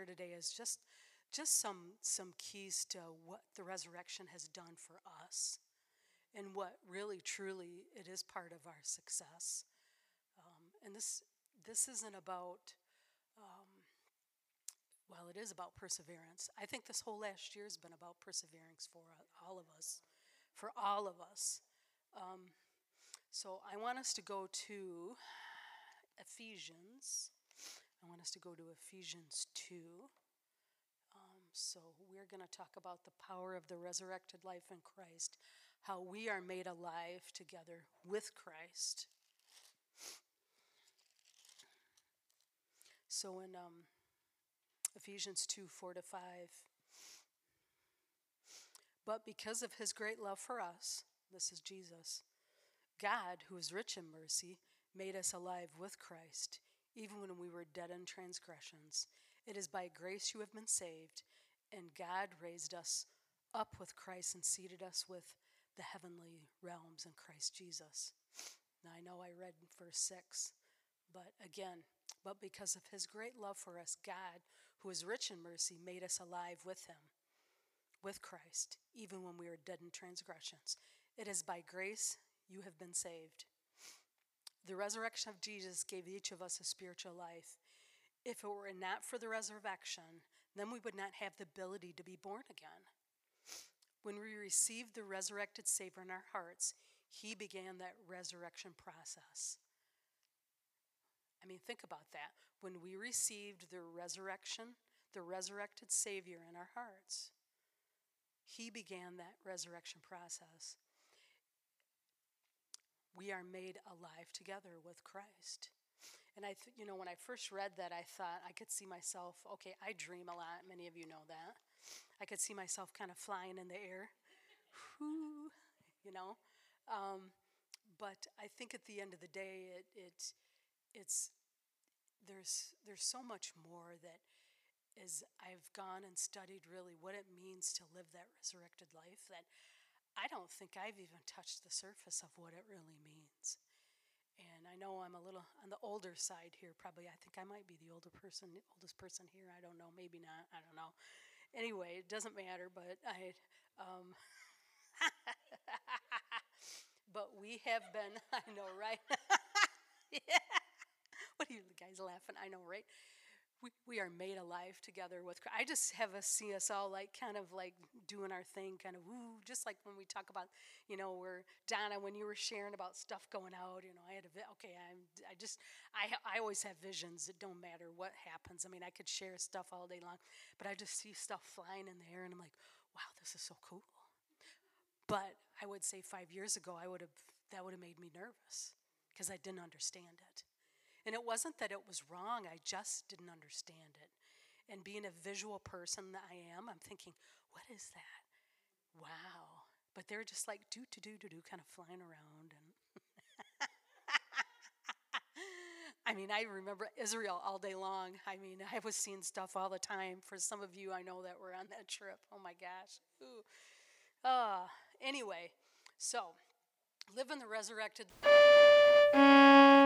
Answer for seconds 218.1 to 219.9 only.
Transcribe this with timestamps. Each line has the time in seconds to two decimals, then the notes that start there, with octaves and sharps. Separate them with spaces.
218.25 D5
219.15 C#4